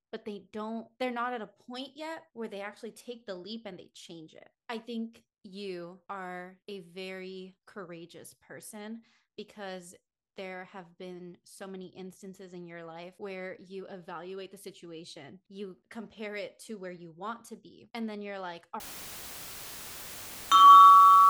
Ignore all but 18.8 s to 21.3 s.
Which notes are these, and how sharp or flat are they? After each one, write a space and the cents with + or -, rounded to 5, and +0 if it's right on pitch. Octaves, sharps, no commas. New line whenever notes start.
C#6 +35 E6 +0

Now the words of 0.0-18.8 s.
but they don't they're not at a point yet where they actually take the leap and they change it. I think you are a very courageous person because there have been so many instances in your life where you evaluate the situation, you compare it to where you want to be, and then you're like, all